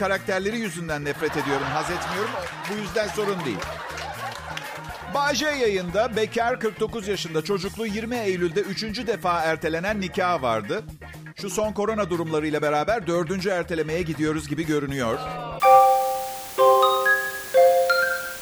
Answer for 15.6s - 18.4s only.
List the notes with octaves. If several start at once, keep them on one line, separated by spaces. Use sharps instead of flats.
C5 G5 D6
G4 C5 G5 C6
D#6
G#6
C5 F5
F6
G6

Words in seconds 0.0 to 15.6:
karakterleri yüzünden nefret ediyorum, haz etmiyorum. Bu yüzden sorun değil. Bağcay yayında bekar 49 yaşında çocuklu 20 Eylül'de 3. defa ertelenen nikah vardı. Şu son korona durumlarıyla beraber dördüncü ertelemeye gidiyoruz gibi görünüyor.